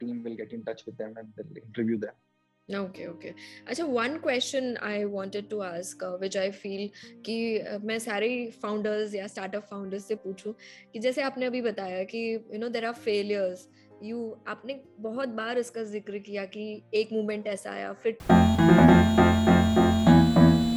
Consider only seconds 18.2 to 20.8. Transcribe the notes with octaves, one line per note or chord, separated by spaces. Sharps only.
F2 F3 A3
E3 A3
F3
E2 E3
F2 F3 A3
F2 F3
F2 F3
F2 F3
E2 E3 A#3
E2 E3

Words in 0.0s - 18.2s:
team will get in touch with them and they will interview them okay okay अच्छा one question I wanted to ask which I feel कि uh, मैं सारे फाउंडर्स या स्टार्टअप फाउंडर्स से पूछूँ कि जैसे आपने अभी बताया कि you know there are failures you आपने बहुत बार इसका ज़िक्र किया कि एक मोमेंट ऐसा आया फिर